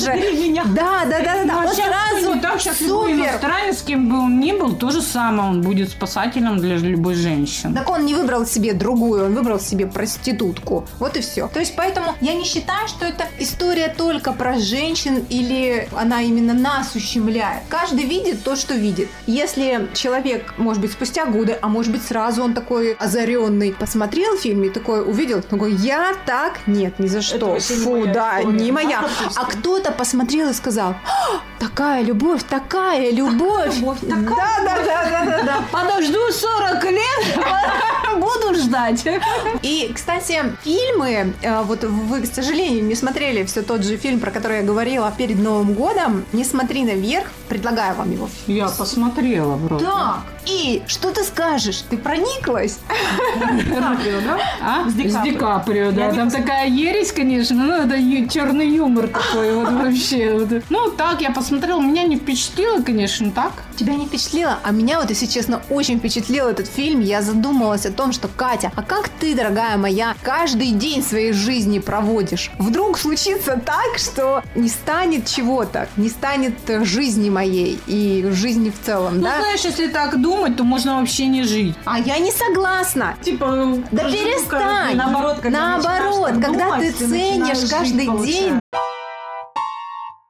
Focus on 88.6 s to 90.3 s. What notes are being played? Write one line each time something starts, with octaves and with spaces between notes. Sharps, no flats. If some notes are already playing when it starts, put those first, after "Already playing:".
B4 E5 G5 A#5 B5 D6
A5 A#5 C6 C#6